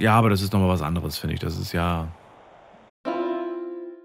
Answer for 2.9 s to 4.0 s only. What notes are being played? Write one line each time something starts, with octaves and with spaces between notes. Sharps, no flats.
C4 E4 F4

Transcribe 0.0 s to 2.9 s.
ja aber das ist nochmal was anderes, finde ich. Das ist ja